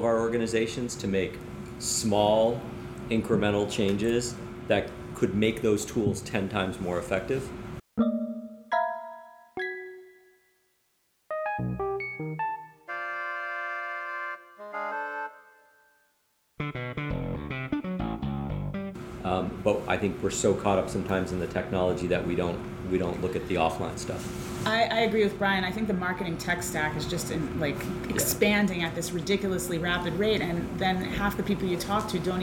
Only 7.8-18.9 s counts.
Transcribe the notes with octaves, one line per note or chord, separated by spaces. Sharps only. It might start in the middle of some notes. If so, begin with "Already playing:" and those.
A3 A#3 D5 D#5
E5 F5 A#5 B5 G#6
F#4 G#6 B6
D#5
G#5
B1
G4
C#7
D#3
A5
F4 C5 D5 F5
G#3
G#3 D4 G#4 F5
D4 A4 C5
D3
B2
D3
F1
D2
C3
D4
F#3
A1
C#2
G1
G3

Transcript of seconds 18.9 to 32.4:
Um, but I think we're so caught up sometimes in the technology that we don't we don't look at the offline stuff. I, I agree with Brian. I think the marketing tech stack is just in, like expanding at this ridiculously rapid rate, and then half the people you talk to don't